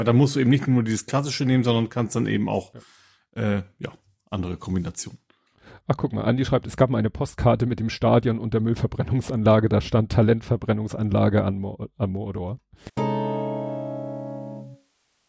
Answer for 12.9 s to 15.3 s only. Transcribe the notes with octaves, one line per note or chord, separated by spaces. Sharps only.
C3 G#3 C#4 D#4 E4 A4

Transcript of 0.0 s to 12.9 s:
Da musst du eben nicht nur dieses klassische nehmen, sondern kannst dann eben auch, ja, äh, ja andere Kombinationen. Ach, guck mal, Andi schreibt, es gab mal eine Postkarte mit dem Stadion und der Müllverbrennungsanlage, da stand Talentverbrennungsanlage an, Mo an Mordor.